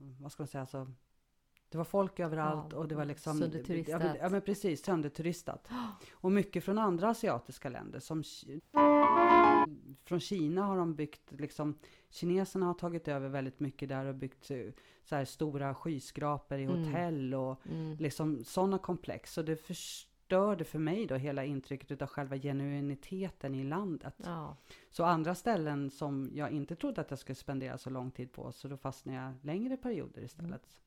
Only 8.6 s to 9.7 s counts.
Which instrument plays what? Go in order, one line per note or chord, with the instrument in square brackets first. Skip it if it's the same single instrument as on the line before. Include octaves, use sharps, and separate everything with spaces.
[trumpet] D4 [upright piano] B5
[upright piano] C#6
[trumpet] F4
[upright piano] B5
G#5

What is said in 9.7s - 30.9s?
från Kina har de byggt, liksom, kineserna har tagit över väldigt mycket där och byggt så här stora skyskrapor i Mm. hotell och Mm. liksom sådana komplex. Så det förstörde för mig då hela intrycket av själva genuiniteten i landet. Ja. Så andra ställen som jag inte trodde att jag skulle spendera så lång tid på, så då fastnade jag längre perioder istället.